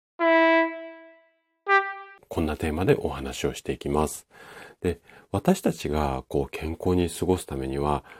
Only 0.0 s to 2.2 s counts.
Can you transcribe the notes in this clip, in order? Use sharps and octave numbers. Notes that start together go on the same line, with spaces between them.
E4
G4